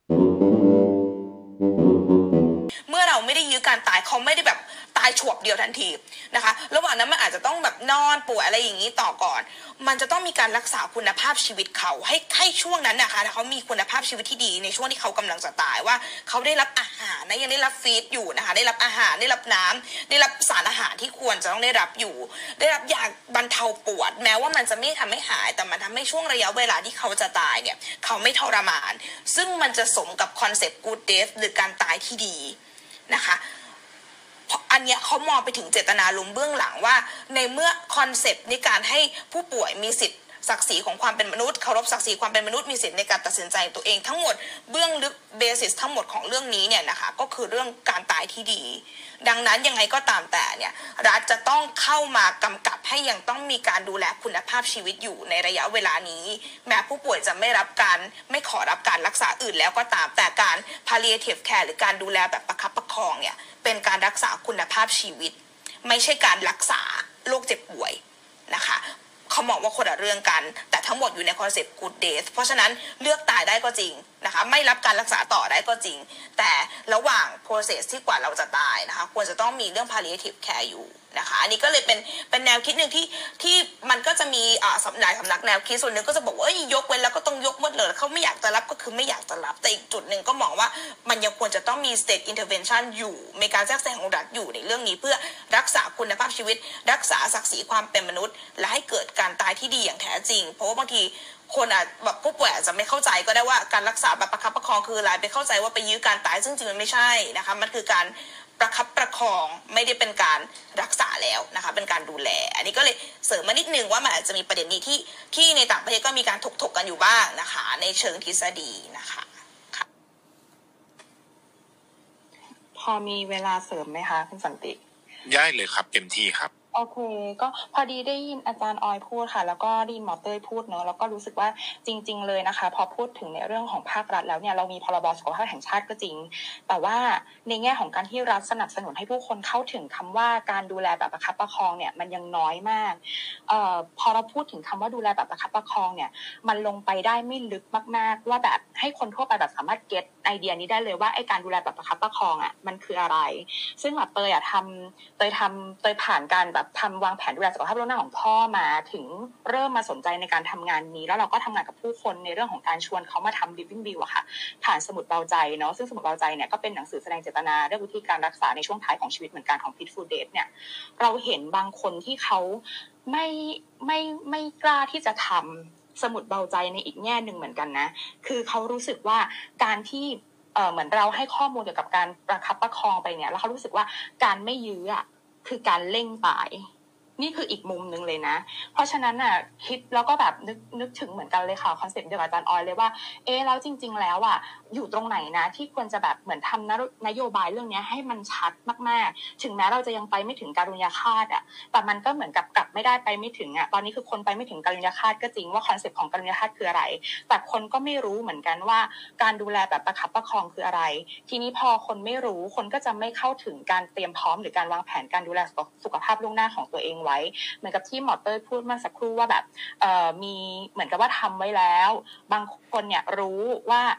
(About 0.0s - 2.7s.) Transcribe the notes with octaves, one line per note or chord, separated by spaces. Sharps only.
E2
F#2
G2
A2
G2
G2
E2
F#2
F#2
E2